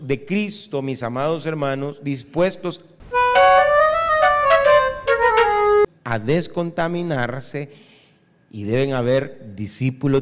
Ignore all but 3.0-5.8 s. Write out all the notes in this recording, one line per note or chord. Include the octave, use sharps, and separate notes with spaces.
B4
C#5 F#5
D5
D#5
E5
D#5
D5 F#5
C#5
E5
C5 D5
A#4 C#5
A#4 B4
A4
A#4
G#4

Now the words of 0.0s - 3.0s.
de Cristo, mis amados hermanos, dispuestos